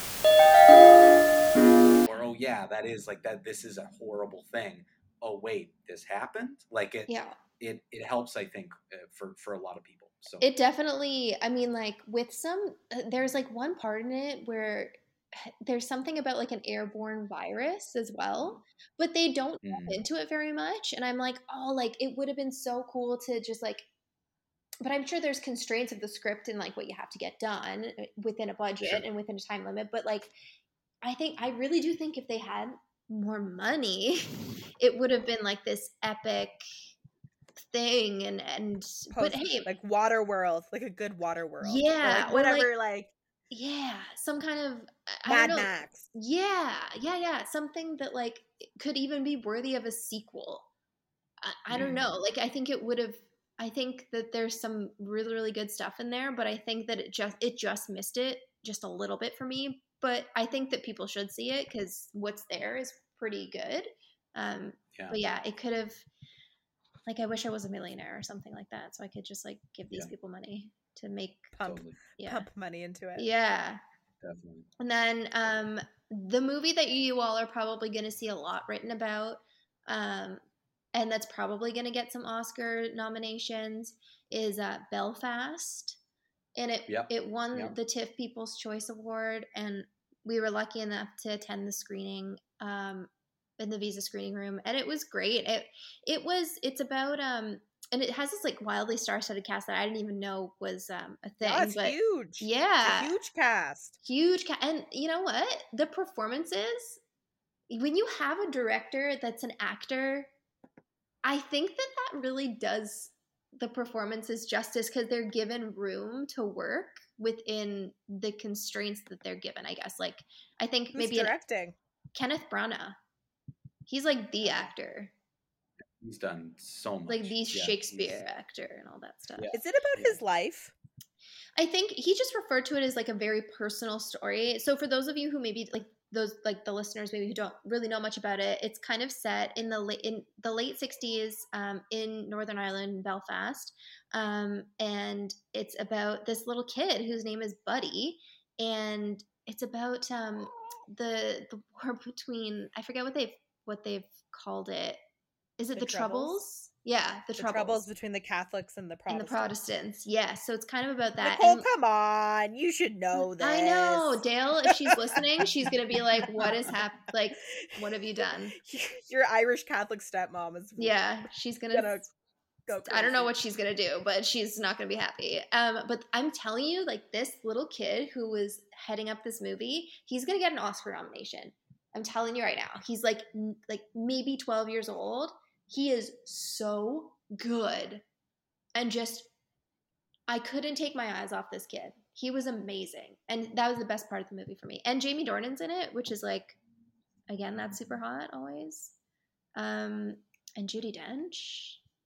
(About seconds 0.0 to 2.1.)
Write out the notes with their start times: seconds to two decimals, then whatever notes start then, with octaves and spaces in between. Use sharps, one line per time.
0.25 D#5
0.39 G5
0.54 F5
0.68 D4 F4 G#4 D#5
1.55 B3 D4 F4 G#4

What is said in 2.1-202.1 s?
Or oh yeah that is like that this is a horrible thing oh wait, this happened? Like it yeah. it it helps i think uh, for for a lot of people so it definitely i mean like with some uh, there's like one part in it where there's something about like an airborne virus as well but they don't mm. into it very much and i'm like oh like it would have been so cool to just like but i'm sure there's constraints of the script and like what you have to get done uh, within a budget sure. and within a time limit but like i think i really do think if they had more money it would have been like this epic thing and and Post, but hey like water world like a good water world. Yeah like whatever like, like, yeah some kind of mad max. Yeah yeah yeah something that like could even be worthy of a sequel. I, I don't hmm. know like i think it would have i think that there's some really really good stuff in there but i think that it just it just missed it just a little bit for me but i think that people should see it because what's there is pretty good um yeah. but yeah it could have like I wish I was a millionaire or something like that, so I could just like give these yeah. people money to make pump totally. yeah. pump money into it. Yeah, definitely. And then um, the movie that you all are probably going to see a lot written about, um, and that's probably going to get some Oscar nominations, is uh, Belfast, and it yep. it won yep. the TIFF People's Choice Award, and we were lucky enough to attend the screening. Um, in the visa screening room and it was great it it was it's about um and it has this like wildly star-studded cast that I didn't even know was um, a thing. That's but huge. Yeah, huge cast. Huge cast, and you know what? The performances when you have a director that's an actor, I think that that really does the performances justice because they're given room to work within the constraints that they're given. I guess, like I think Who's maybe directing Kenneth Branagh. He's like the actor. He's done so much. Like the yeah, Shakespeare actor and all that stuff. Yeah. Is it about yeah. his life? I think he just referred to it as like a very personal story. So for those of you who maybe like those like the listeners maybe who don't really know much about it, it's kind of set in the late in the late '60s um, in Northern Ireland, Belfast, um, and it's about this little kid whose name is Buddy, and it's about um, the the war between I forget what they've what they've called it. Is it the, the troubles? troubles? Yeah, the, the troubles. troubles. between the Catholics and the Protestants. And the Protestants, yeah. So it's kind of about that. Nicole, and, come on, you should know this. I know, Dale. If she's listening, she's gonna be like, "What is happening? Like, what have you done?" Your Irish Catholic stepmom is. Yeah, she's gonna. gonna go. I don't know what she's gonna do, but she's not gonna be happy. Um, but I'm telling you, like this little kid who was heading up this movie, he's gonna get an Oscar nomination. I'm telling you right now. He's like like maybe 12 years old. He is so good. And just I couldn't take my eyes off this kid. He was amazing. And that was the best part of the movie for me. And Jamie Dornan's in it, which is like again, that's super hot always. Um and Judi Dench.